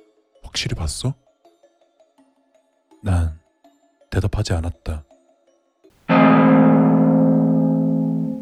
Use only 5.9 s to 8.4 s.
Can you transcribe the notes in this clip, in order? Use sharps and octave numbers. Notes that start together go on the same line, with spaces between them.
E3 A3 C4 G#4 D#5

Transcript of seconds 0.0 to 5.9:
확실히 봤어? 난 대답하지 않았다.